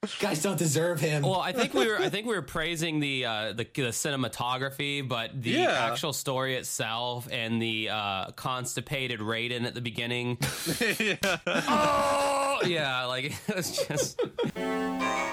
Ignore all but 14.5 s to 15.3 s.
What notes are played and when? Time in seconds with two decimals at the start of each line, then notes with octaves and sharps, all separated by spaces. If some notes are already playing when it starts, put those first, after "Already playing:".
14.56 F#3 A3 C4
15.00 A2 D#4 G4 C5
15.16 C#5 D#5 A#5